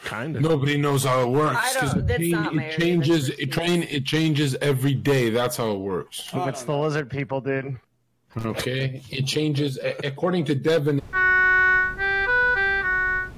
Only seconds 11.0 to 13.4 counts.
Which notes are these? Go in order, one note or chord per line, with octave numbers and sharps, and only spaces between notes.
F#4
G4
B4
G4
F#4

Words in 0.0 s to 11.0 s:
kind of. Nobody knows how it works I don't- because it, change- not my it changes. It train. It changes every day. That's how it works. It's the lizard people, dude. Okay, it changes according to Devin.